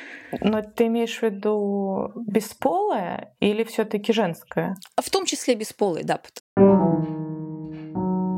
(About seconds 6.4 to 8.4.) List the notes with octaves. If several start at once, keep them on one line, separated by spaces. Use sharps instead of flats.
G3
F#3
E3
D#3
F#3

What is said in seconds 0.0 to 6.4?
Но ты имеешь в виду бесполая или все таки женская? В том числе бесполая, да,